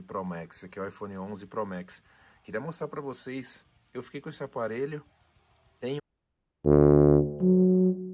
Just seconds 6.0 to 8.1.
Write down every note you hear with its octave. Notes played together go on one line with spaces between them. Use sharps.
D2
F#3